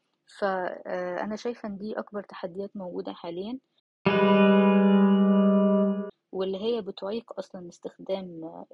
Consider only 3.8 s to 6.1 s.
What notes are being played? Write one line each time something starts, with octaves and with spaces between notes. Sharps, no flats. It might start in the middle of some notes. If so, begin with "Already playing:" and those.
G3 G#3 B4